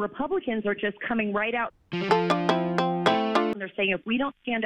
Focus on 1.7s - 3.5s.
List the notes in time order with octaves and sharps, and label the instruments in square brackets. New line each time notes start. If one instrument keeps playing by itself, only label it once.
[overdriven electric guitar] F3
G3
[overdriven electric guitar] F3 [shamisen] F4 A4
[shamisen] D4 F4
C4 E4
C4
[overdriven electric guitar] A3 [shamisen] C4 E4
[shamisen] D4 F4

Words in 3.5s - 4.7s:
and they're saying, if we don't stand